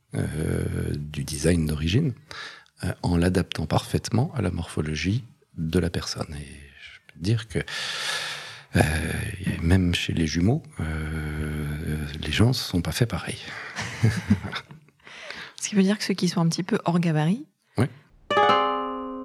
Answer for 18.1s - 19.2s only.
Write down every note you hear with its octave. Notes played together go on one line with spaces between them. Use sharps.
D5
G#4
F#5
C4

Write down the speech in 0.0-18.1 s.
du design d'origine en l'adaptant parfaitement à la morphologie de la personne. Et je peux dire que euh, même chez les jumeaux, euh, les gens ne sont pas faits pareil. Ce qui veut dire que ceux qui sont un petit peu hors gabarit, oui.